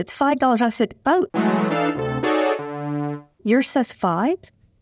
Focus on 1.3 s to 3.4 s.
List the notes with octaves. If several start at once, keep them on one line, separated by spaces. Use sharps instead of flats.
E3 F#3 G#3 A3
E3 D4 D#4 A4 F5 E6
D2 C3 A4
D#4 F#4 G#4 A4 C#5 D5
D3